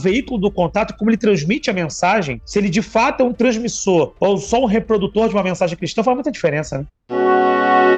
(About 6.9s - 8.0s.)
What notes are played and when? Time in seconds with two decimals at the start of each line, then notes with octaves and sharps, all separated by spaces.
7.10 B2 G#3 C#4 F#4